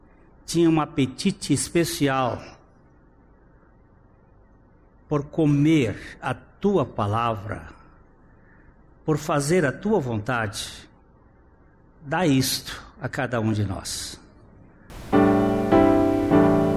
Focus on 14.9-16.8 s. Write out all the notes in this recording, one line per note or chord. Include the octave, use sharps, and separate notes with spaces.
A2 G3 D4
G2 G3 C4 E4
A2 E3 G3 D4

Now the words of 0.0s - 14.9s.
tinha um apetite especial por comer a tua palavra, por fazer a tua vontade, dá isto a cada um de nós.